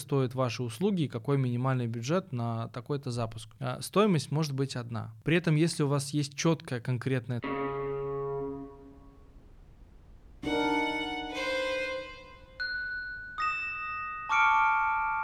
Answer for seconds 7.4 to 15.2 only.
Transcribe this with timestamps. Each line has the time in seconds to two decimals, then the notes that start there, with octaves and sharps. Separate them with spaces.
7.44 C#3
10.43 D4 D#4 A#4 F#5
11.30 B4 C5
12.60 F#6
13.38 D#6 A#6 E7
14.29 A5 C#6 D6 F6 C#7 D7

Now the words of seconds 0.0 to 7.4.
стоят ваши услуги и какой минимальный бюджет на такой-то запуск, а стоимость может быть одна. При этом, если у вас есть четкая конкретная